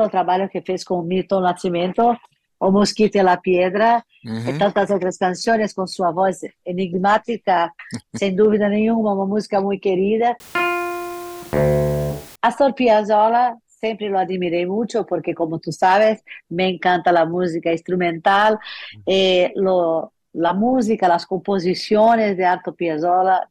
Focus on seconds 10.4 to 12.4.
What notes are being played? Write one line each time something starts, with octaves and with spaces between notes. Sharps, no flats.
F4
D2